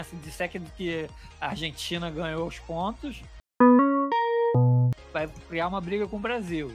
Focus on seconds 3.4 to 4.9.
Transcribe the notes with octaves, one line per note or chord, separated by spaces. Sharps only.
B3
C#4
A#4
B2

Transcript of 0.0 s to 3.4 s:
Se disser que, que a Argentina ganhou os pontos,